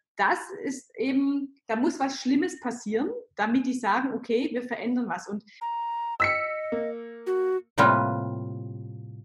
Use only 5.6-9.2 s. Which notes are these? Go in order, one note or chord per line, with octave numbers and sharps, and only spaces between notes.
A#5
D#5 E6 B6 C#7
A#3
F#4
A2 C3 G3 A#3 F4 B4